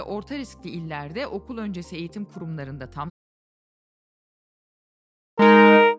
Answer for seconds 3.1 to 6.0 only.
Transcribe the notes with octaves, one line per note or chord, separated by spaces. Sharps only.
G#3 D#4 A#4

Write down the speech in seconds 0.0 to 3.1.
orta riskli illerde okul öncesi eğitim kurumlarında tam